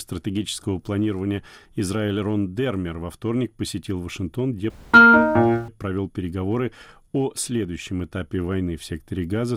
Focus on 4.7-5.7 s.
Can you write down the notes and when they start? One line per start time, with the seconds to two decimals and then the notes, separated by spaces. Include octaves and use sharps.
4.94 A#3 F6
5.13 D#4
5.35 A#2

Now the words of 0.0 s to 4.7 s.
стратегического планирования Израиля Рон Дермер во вторник посетил Вашингтон где